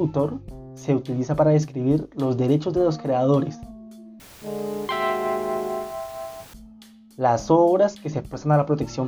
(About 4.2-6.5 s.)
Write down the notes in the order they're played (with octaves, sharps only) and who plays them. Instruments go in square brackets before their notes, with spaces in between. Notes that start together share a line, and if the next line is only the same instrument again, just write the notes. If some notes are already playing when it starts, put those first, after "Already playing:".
[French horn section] D3 G#3
[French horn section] D#2 G#3 F#4 [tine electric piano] E5 G5 C6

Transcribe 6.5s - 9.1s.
Las obras que se prestan a la protección